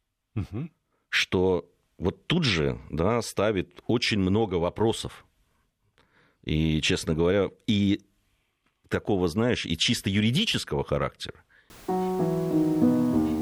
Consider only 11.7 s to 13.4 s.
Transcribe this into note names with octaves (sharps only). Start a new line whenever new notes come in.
F#3 F#4
E3 E4
D#3 D#4
B2 B3
D#2 D#3